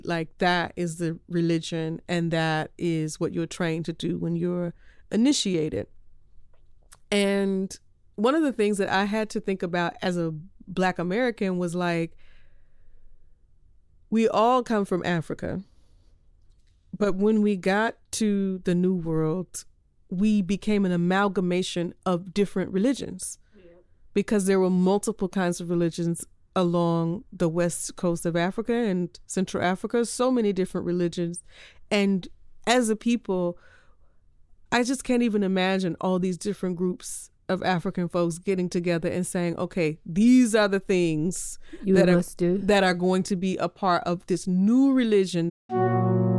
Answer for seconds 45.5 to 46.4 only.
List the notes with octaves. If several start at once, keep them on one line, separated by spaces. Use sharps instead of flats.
A#2 F#3 F#4